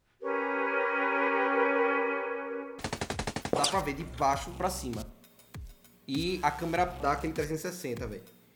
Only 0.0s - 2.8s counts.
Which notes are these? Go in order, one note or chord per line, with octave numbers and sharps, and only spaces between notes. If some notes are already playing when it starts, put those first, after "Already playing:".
C#4 G4 A#4 B4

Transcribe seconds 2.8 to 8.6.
Dá pra ver de baixo pra cima. E a câmera dá aquele 360, velho.